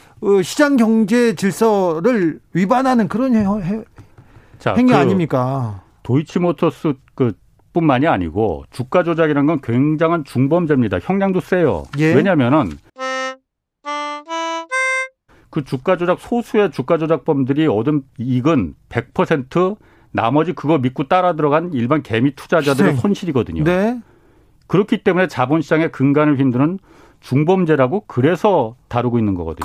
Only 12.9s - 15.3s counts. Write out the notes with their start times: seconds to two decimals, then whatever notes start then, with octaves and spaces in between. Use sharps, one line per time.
12.99 C4
13.86 D4
14.29 E4
14.72 C5